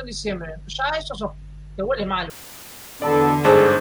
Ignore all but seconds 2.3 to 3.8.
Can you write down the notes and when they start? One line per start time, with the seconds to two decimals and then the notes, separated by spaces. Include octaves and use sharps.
3.02 E2 B2 D3 B3 A4 D5
3.45 G1 G#2 D4 G#4 A4 C5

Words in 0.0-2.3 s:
en diciembre. Ya eso so- te huele mal,